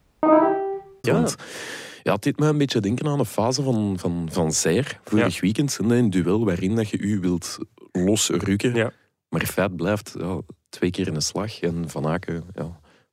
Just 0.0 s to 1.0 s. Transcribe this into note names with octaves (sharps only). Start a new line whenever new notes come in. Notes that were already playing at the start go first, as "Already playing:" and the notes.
D#4
E4
G4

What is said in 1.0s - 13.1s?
Ja. Want ja, het deed me een beetje denken aan de fase van, van, van vorig weekend. En Een duel waarin dat je u wilt losrukken. Ja. Maar feit blijft ja, twee keer in een slag. En Van Aken, ja,